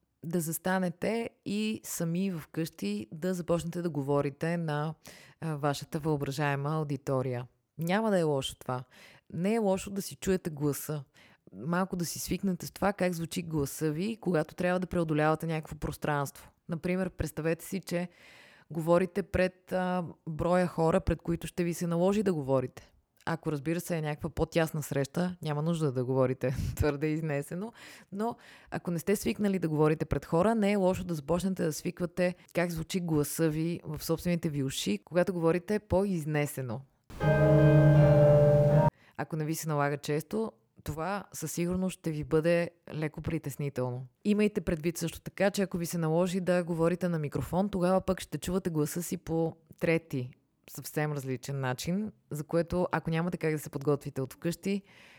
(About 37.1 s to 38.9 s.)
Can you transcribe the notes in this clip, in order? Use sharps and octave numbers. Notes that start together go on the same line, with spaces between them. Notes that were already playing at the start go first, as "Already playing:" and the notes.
D#2 D3 G#3 G#4 C5
G#4 C5
D2 C3 G3 D4 D5 F5
C3 D#3 G3 A#3 D4